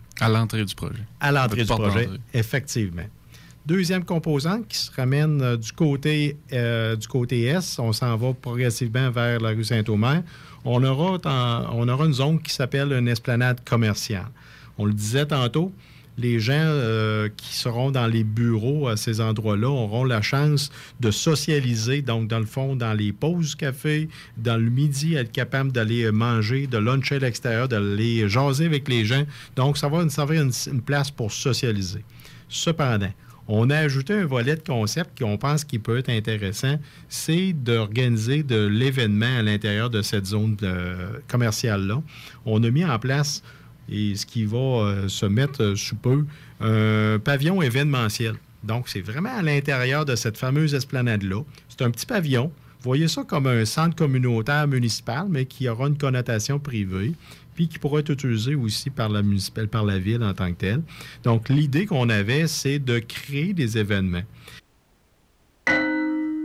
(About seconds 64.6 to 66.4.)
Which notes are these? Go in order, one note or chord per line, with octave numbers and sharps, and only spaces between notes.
C4 D#4 F#6 B6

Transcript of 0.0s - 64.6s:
À l'entrée du projet. À l'entrée du projet, effectivement. Deuxième composante qui se ramène euh, du côté euh, du côté est, on s'en va progressivement vers la rue Saint-Omer. On aura, on aura une zone qui s'appelle une esplanade commerciale. On le disait tantôt, les gens euh, qui seront dans les bureaux à ces endroits-là auront la chance de socialiser, donc dans le fond, dans les pauses café, dans le midi, être capable d'aller manger, de luncher à l'extérieur, d'aller jaser avec les gens. Donc, ça va nous servir une, une place pour socialiser. Cependant, on a ajouté un volet de concept qu'on pense qui peut être intéressant, c'est d'organiser de l'événement à l'intérieur de cette zone euh, commerciale-là. On a mis en place, et ce qui va euh, se mettre sous peu, un pavillon événementiel. Donc, c'est vraiment à l'intérieur de cette fameuse esplanade-là. C'est un petit pavillon. Voyez ça comme un centre communautaire municipal, mais qui aura une connotation privée, puis qui pourra être utilisé aussi par la, municipale, par la ville en tant que telle. Donc, l'idée qu'on avait, c'est de créer des événements.